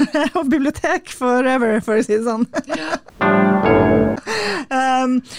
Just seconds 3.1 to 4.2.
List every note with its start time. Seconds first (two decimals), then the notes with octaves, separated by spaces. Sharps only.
3.21 A2 F3 G3 D4
3.63 G1 F#2 A2 C#5